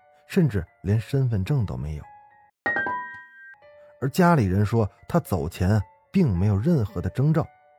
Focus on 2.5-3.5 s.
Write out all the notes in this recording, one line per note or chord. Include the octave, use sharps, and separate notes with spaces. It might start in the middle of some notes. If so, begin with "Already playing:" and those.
A#6
G6
B5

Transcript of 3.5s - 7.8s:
而家里人说，他走前并没有任何的征兆，